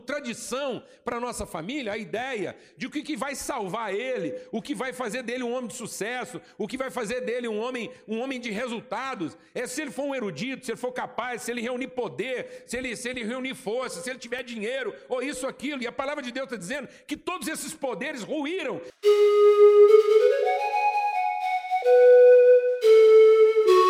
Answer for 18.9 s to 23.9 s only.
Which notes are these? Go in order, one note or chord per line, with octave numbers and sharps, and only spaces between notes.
G#4
A4
G#4
A4
B4
C#5
F#5
G#5
G#5
G#5
F#5
F#5
F#5
B4
A4
F#4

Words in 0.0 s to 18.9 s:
tradição para a nossa família a ideia de o que, que vai salvar ele, o que vai fazer dele um homem de sucesso, o que vai fazer dele um homem, um homem de resultados. É se ele for um erudito, se ele for capaz, se ele reunir poder, se ele, se ele reunir força, se ele tiver dinheiro, ou isso, aquilo. E a palavra de Deus está dizendo que todos esses poderes ruíram